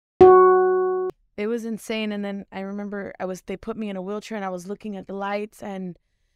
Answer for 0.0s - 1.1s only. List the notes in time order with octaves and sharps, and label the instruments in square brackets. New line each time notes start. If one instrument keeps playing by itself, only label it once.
[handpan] F#4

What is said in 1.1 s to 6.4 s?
it was insane and then i remember i was they put me in a wheelchair and i was looking at the lights and